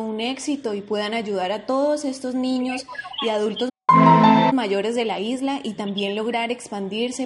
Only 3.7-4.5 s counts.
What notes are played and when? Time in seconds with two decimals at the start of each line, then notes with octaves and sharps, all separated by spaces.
3.88 E3 A3 C4 E4 C6
4.06 A#5
4.23 A5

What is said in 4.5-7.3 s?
mayores de la isla y también lograr expandirse